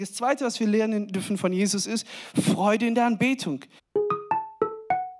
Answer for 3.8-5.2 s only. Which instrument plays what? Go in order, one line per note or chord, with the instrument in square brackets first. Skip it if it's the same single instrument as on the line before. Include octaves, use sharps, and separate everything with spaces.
[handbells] G#4
D#6
A5
A4
F#5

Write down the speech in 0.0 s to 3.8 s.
Das zweite, was wir lernen dürfen von Jesus, ist Freude in der Anbetung.